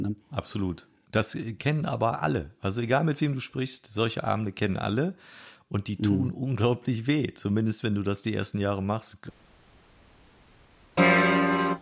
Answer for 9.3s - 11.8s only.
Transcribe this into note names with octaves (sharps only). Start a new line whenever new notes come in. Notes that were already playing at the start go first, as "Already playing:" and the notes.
F#2 F3 G3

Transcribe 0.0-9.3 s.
Ne? Absolut. Das kennen aber alle. Also egal mit wem du sprichst, solche Abende kennen alle und die tun mhm. unglaublich weh. Zumindest wenn du das die ersten Jahre machst.